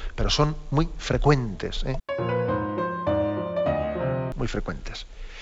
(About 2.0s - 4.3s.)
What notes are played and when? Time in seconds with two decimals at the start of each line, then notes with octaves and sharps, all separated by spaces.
2.09 C#5
2.18 A#2 F3
2.29 B4
2.48 G#2 C5
2.77 F3 C5
3.07 G#2 D5
3.37 F3
3.56 D5
3.66 D2 D#5
3.95 F3
4.00 C3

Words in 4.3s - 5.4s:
muy frecuentes.